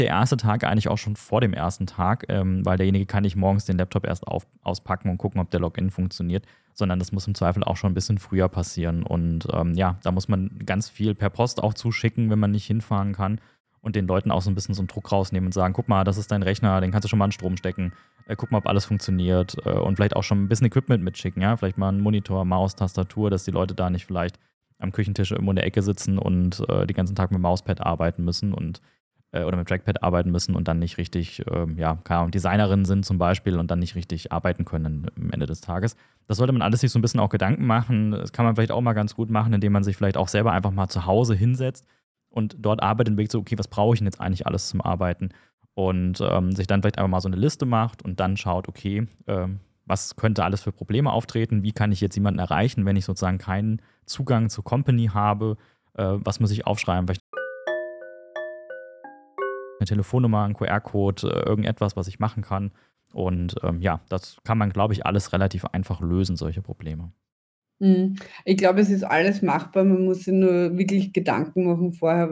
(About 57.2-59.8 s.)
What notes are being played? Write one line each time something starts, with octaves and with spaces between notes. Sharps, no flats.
A4 C5
F4 D#5
C5
F4 D#5
C5
D4
G4 C5